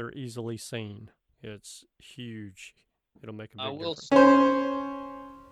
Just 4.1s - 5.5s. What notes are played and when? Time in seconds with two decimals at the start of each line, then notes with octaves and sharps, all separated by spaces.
4.12 C#4 C5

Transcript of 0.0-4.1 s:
they're easily seen. It's huge. It'll make a big I will difference.